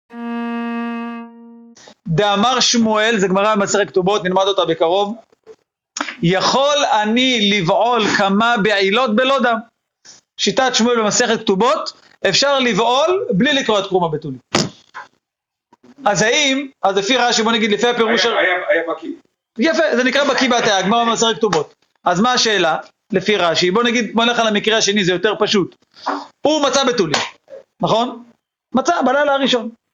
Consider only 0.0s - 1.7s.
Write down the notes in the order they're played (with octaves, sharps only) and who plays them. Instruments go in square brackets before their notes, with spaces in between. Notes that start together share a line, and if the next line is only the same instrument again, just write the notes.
[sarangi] A#3